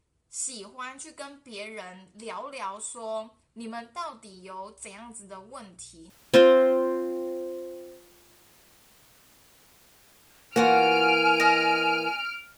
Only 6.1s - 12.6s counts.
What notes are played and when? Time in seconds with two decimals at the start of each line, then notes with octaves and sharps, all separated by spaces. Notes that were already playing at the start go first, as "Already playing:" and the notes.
6.34 C4 F4 C5
10.56 E3 A#3 F4 F#4 F#5 G#5 F6 D7
11.40 D#5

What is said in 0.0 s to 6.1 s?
喜欢去跟别人聊聊，说你们到底有怎样子的问题？